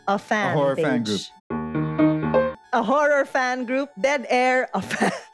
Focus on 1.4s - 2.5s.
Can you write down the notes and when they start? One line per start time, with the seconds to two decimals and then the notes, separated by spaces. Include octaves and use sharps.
1.50 D#2
1.75 D#3
1.98 D#3 D#4
2.23 D#2
2.34 C5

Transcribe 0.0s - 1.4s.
A fan. A horror fan group.